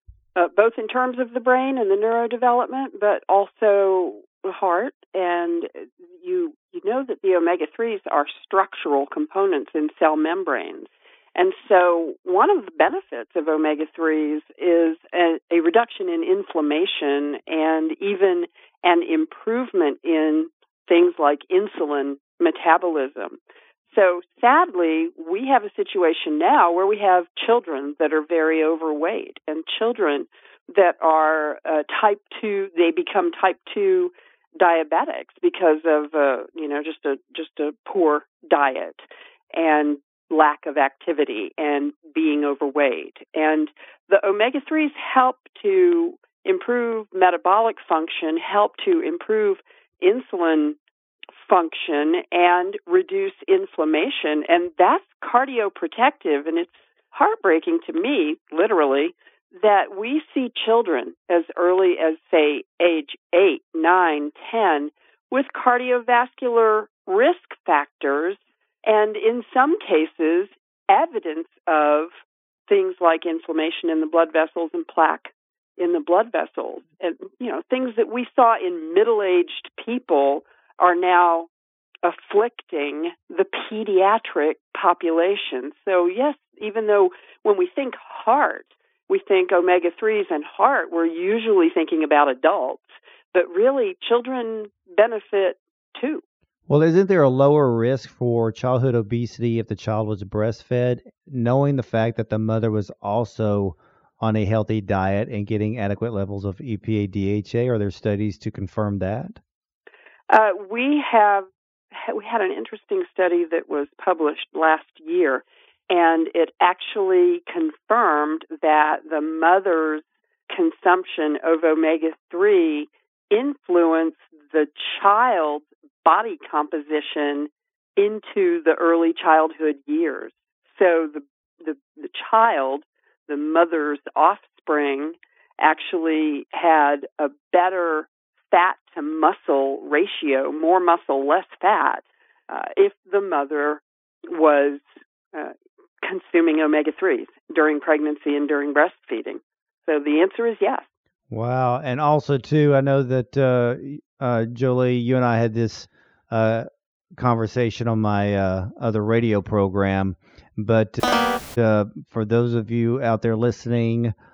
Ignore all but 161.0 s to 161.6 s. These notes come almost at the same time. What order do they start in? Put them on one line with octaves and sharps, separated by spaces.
B3 G3 A#3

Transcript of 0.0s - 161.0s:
uh, both in terms of the brain and the neurodevelopment, but also the heart. And you, you know that the omega 3s are structural components in cell membranes. And so, one of the benefits of omega 3s is a, a, reduction in inflammation and even an improvement in things like insulin metabolism. So, sadly, we have a situation now where we have children that are very overweight and children that are uh, type 2, they become type 2 diabetics because of uh, you know just a just a poor diet and lack of activity and being overweight. And the omega 3s help to improve metabolic function, help to improve insulin function, and reduce inflammation. And that's cardioprotective. And it's heartbreaking to me, literally, that we see children as early as, say, age 8, 9, 10 with cardiovascular risk factors and in some cases, evidence of things like inflammation in the blood vessels and plaque in the blood vessels. And, you know, things that we saw in middle aged people are now afflicting the pediatric population. So, yes, even though when we think heart, we think omega 3s and heart, we're usually thinking about adults, but really children benefit too. Well, isn't there a lower risk for childhood obesity if the child was breastfed, knowing the fact that the mother was also on a healthy diet and getting adequate levels of EPA DHA? Are there studies to confirm that? Uh, we have we had an interesting study that was published last year, and it actually confirmed that the mother's consumption of omega three influenced the child's body composition into the early childhood years. So the, the, the child, the mother's offspring, actually had a better fat to muscle ratio, more muscle, less fat, uh, if the mother was uh, consuming omega 3s during pregnancy and during breastfeeding. So the answer is yes. Wow. And also, too, I know that, uh, uh, Jolie, you and I had this uh, conversation on my uh, other radio program. But